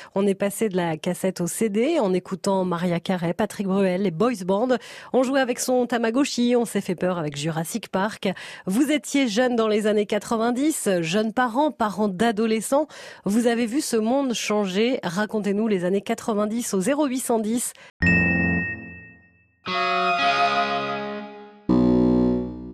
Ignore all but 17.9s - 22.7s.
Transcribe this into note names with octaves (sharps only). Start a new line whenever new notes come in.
F2 A2 A#6 E7
F#3 F5 D#6
G#3 C#4
B1